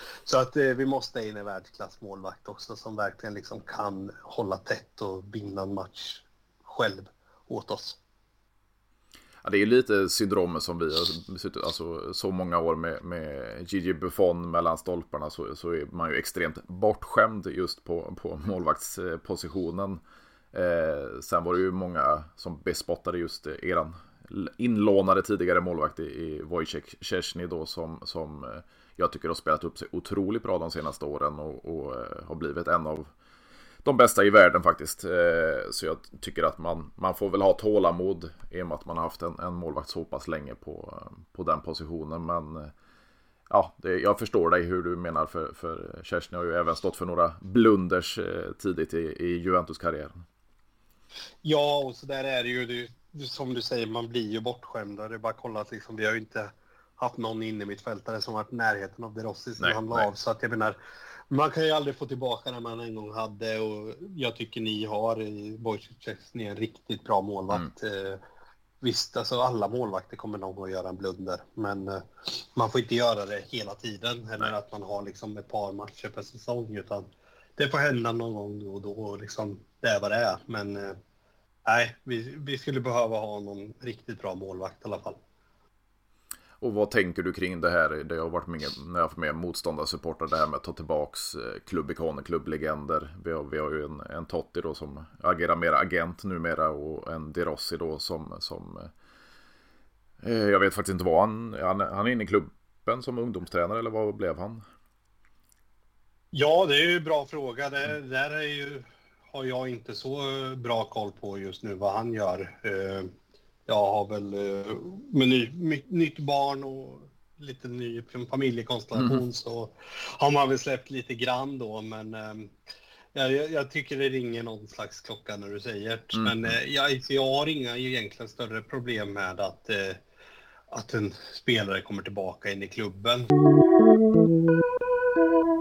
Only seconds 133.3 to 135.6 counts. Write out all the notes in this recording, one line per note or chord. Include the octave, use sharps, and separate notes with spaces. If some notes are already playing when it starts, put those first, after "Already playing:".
Already playing: D3 F#4
E4
A3
E3
B4
B4
E4